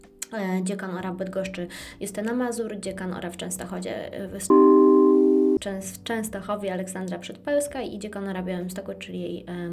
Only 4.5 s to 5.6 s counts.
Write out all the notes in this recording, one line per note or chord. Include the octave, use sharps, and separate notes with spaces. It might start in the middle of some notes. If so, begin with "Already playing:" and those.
Already playing: C4 D#4 G4 C6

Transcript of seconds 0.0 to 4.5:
E, dziekan ora Bydgoszczy Justyna Mazur, dziekan ora w Częstochowie, e,